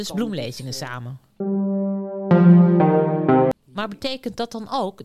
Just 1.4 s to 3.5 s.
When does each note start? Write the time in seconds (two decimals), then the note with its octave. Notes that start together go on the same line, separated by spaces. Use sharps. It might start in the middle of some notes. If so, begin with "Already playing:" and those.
Already playing: G3
2.31 F3
2.80 D#3
3.29 C3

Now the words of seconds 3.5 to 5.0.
Maar betekent dat dan ook